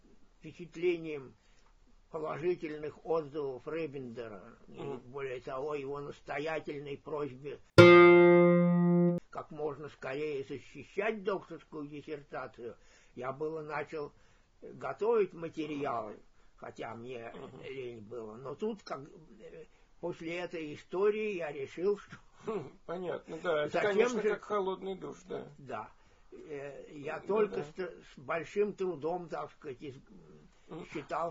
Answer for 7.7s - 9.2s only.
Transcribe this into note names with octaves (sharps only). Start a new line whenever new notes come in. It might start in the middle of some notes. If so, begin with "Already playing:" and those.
F3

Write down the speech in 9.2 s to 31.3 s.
как можно скорее защищать докторскую диссертацию, я было начал готовить материалы, хотя мне лень было. Но тут, как после этой истории, я решил, что... Хм, понятно, да. Это, конечно, же... как холодный душ, да. Да. Э, я только да. С, с большим трудом, так сказать, считал,